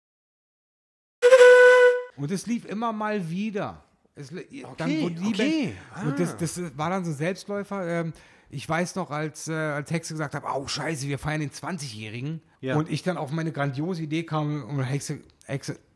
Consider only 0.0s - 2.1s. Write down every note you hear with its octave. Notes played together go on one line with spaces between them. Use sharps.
B4
C5
B4